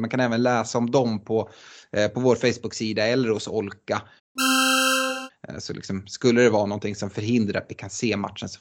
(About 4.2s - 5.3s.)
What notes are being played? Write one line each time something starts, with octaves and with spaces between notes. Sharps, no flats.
C4 E6 F6 G6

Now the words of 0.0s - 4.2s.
Man kan även läsa om dem på eh, på vår Facebook-sida eller hos Olka.